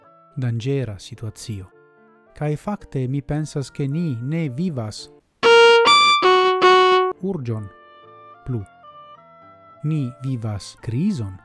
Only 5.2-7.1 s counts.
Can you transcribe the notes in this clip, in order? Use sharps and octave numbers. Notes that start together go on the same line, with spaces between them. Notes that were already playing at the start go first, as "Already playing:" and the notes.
A#4
D6
F#4
F#4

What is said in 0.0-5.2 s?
dangera situazio. Cae facte mi pensas che ni ne vivas